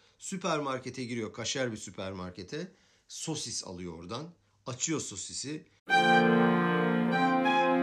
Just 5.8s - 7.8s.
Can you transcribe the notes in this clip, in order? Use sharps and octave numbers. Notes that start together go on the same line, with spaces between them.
D3 F3 A#3 G5
F3 C4 G5
G#5